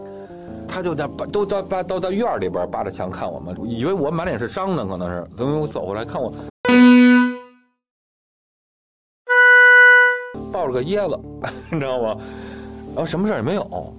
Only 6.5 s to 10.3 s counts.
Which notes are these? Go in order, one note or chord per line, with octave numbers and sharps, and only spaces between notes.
B3 B4
B4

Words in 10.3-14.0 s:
抱着个椰子，你知道吗？然后什么事也没有。